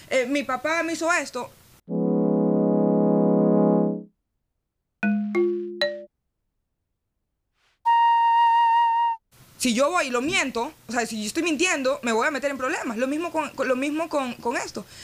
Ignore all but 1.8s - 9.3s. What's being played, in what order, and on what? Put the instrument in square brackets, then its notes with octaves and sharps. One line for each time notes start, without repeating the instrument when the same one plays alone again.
[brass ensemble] F3 G#3 B3 C#4 D#4
[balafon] G#3
F4
D5
[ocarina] A#5